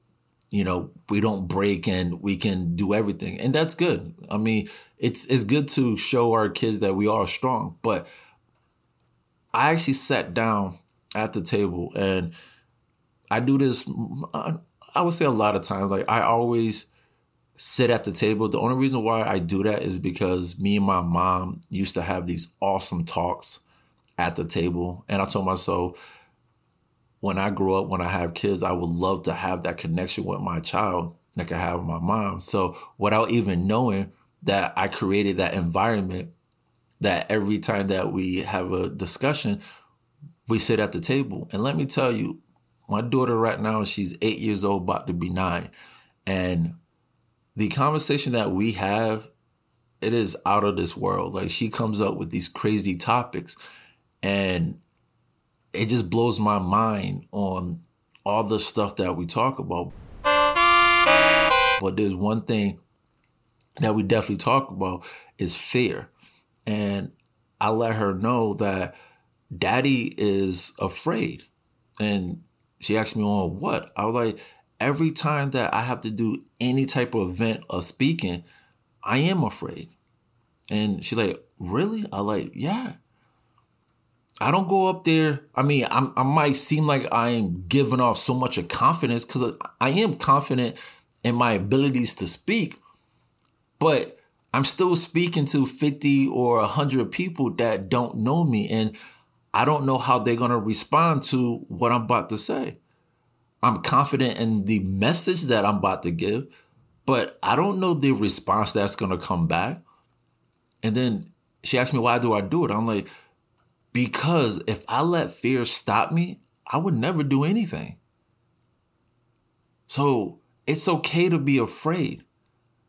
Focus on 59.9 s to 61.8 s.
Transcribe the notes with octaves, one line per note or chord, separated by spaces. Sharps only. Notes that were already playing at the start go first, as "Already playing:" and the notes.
D4 C5
F4 D6
E3 C#4 D#4
B4 C5 G5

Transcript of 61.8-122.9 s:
But there's one thing that we definitely talk about is fear. And I let her know that daddy is afraid. And she asked me on what? I was like, every time that I have to do any type of event or speaking, I am afraid. And she like, really? I like, yeah. I don't go up there. I mean, I'm, i might seem like I am giving off so much of confidence because I am confident in my abilities to speak, but I'm still speaking to 50 or 100 people that don't know me, and I don't know how they're going to respond to what I'm about to say. I'm confident in the message that I'm about to give, but I don't know the response that's going to come back. And then she asked me, why do I do it? I'm like, because if I let fear stop me, I would never do anything. So it's okay to be afraid.